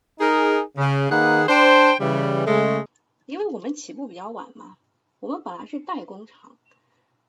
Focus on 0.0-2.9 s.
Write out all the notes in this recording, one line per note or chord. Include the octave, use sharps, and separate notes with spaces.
D#4 G#4 A#4
C#3
D#3 A#3 D#4 G#4 B4 F#5
D4 C5 G5
C#3 E3 G3
C#3 G#3 A3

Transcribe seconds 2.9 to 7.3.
因为我们起步比较晚嘛，我们本来是代工厂，